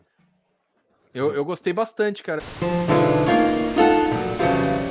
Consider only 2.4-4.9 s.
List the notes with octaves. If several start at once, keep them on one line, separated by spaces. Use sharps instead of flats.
F3
B1 D3 E3 G#3 D#4 F4
A#3 D#4 F4 C#5
D#4 F4 A4 F#5
A#2 F#3
F2 C#3 E3 F#3 G3 F4